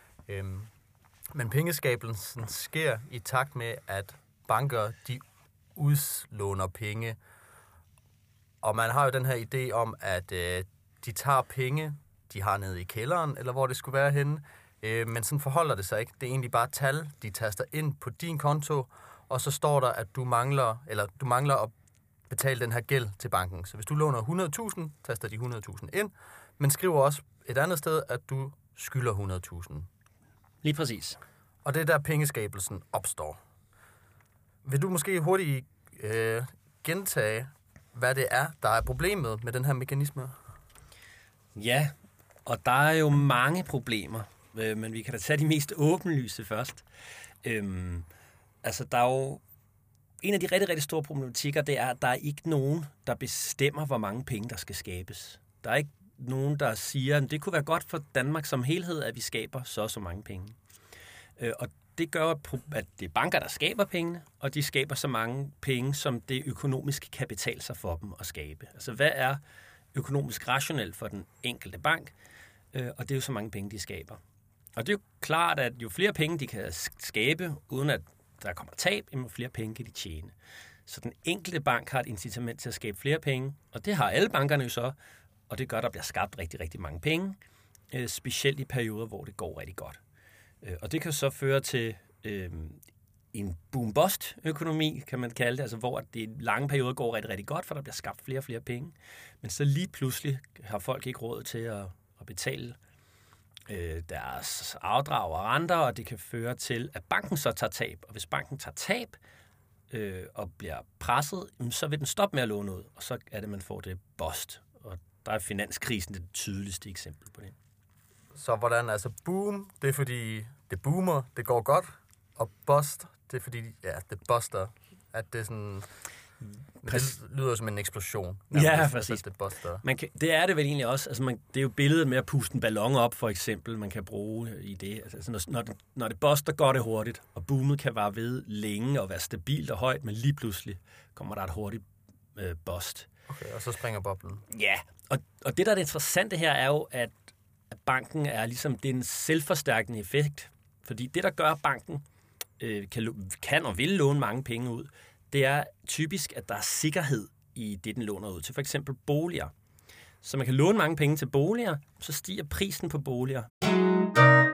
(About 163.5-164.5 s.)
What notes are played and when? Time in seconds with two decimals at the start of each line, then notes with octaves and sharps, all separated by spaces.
163.62 F#3 G#3 E4
164.15 C3 D#4 A#4 D5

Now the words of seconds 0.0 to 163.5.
Øhm, men pengeskabelsen sker i takt med, at banker de udlåner penge. Og man har jo den her idé om, at øh, de tager penge de har nede i kælderen, eller hvor det skulle være henne. Øh, men sådan forholder det sig ikke. Det er egentlig bare tal, de taster ind på din konto, og så står der, at du mangler, eller du mangler at betale den her gæld til banken. Så hvis du låner 100.000, taster de 100.000 ind, men skriver også et andet sted, at du skylder 100.000. Lige præcis. Og det er der pengeskabelsen opstår. Vil du måske hurtigt øh, gentage, hvad det er, der er problemet med den her mekanisme? Ja, og der er jo mange problemer, øh, men vi kan da tage de mest åbenlyse først. Øhm, altså, der er jo en af de rigtig, rigtig store problematikker, det er, at der er ikke nogen, der bestemmer, hvor mange penge, der skal skabes. Der er ikke nogen, der siger, at det kunne være godt for Danmark som helhed, at vi skaber så og så mange penge. Øh, og det gør, at det er banker, der skaber pengene, og de skaber så mange penge, som det økonomisk kan betale sig for dem at skabe. Altså, hvad er økonomisk rationelt for den enkelte bank? øh, og det er jo så mange penge, de skaber. Og det er jo klart, at jo flere penge de kan skabe, uden at der kommer tab, jo flere penge kan de tjene. Så den enkelte bank har et incitament til at skabe flere penge, og det har alle bankerne jo så, og det gør, at der bliver skabt rigtig, rigtig mange penge, øh, specielt i perioder, hvor det går rigtig godt. Øh, og det kan så føre til øh, en boom-bust-økonomi, kan man kalde det, altså hvor det i lange perioder går rigtig, rigtig godt, for der bliver skabt flere og flere penge. Men så lige pludselig har folk ikke råd til at, at betale øh, deres afdrag og renter, og det kan føre til, at banken så tager tab. Og hvis banken tager tab øh, og bliver presset, så vil den stoppe med at låne ud, og så er det, man får det bust. Og der er finanskrisen det tydeligste eksempel på det. Så hvordan, altså boom, det er fordi det boomer, det går godt, og bust, det er fordi, ja, det buster, at det er sådan men det lyder som en eksplosion. Ja, præcis. Det, man kan, det er det vel egentlig også. Altså man, det er jo billedet med at puste en ballon op, for eksempel, man kan bruge i det. Altså, når, når, det, når det buster, går det hurtigt, og boomet kan vare ved længe og være stabilt og højt, men lige pludselig kommer der et hurtigt øh, bust. Okay, og så springer boblen. Ja, og, og det, der er det interessante her, er jo, at, banken er ligesom, det er en selvforstærkende effekt. Fordi det, der gør, banken øh, kan, kan og vil låne mange penge ud, det er typisk, at der er sikkerhed i det, den låner ud til. For eksempel boliger. Så man kan låne mange penge til boliger, så stiger prisen på boliger.